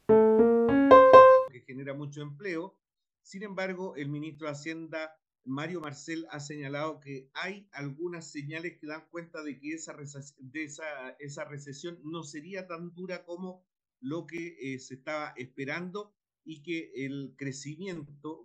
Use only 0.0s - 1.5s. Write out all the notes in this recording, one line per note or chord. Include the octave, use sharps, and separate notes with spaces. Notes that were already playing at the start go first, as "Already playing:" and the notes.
A3
A#3
C#4
C5
C5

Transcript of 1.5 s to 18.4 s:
que genera mucho empleo. Sin embargo, el ministro de Hacienda, Mario Marcel, ha señalado que hay algunas señales que dan cuenta de que esa recesión no sería tan dura como lo que eh, se estaba esperando y que el crecimiento